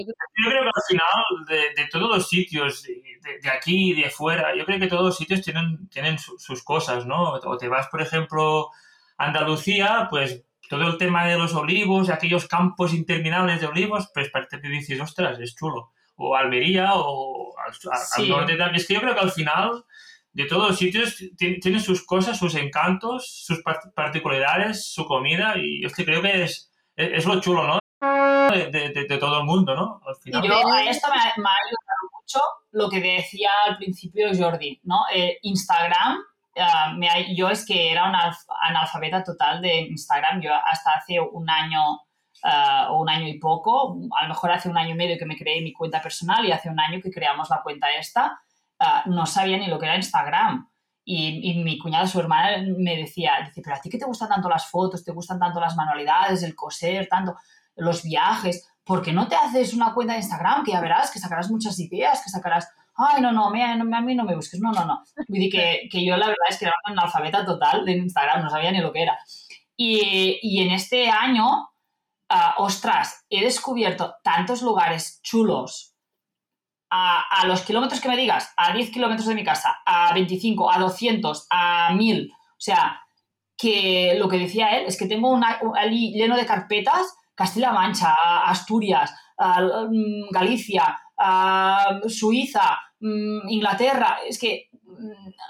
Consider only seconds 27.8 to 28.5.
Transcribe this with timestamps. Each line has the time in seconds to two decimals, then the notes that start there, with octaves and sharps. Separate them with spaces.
28.03 C#4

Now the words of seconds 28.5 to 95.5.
De, de, todo el mundo, ¿no? Al final. Y yo a esto me ha, ayudado mucho lo que decía al principio Jordi, ¿no? Eh, Instagram Ah, yo es que era una analfabeta total de Instagram. Yo hasta hace un año uh, o un año y poco, a lo mejor hace un año y medio que me creé mi cuenta personal y hace un año que creamos la cuenta esta, uh, no sabía ni lo que era Instagram. Y, y, mi cuñada, su hermana, me decía, dice, pero a ti que te gustan tanto las fotos, te gustan tanto las manualidades, el coser, tanto los viajes, ¿por qué no te haces una cuenta de Instagram que ya verás que sacarás muchas ideas, que sacarás ay, no, no, a mí no me busques, no, no, no. Vull que, que yo la verdad es que era una analfabeta total de Instagram, no sabía ni lo que era. Y, y en este año, uh, ostras, he descubierto tantos lugares chulos a, a, los kilómetros que me digas, a 10 kilómetros de mi casa, a 25, a 200, a 1000. O sea, que lo que decía él es que tengo una, lleno de carpetas Castilla-La Mancha, Asturias, Galicia, Suiza, Mm, Inglaterra, es que mm,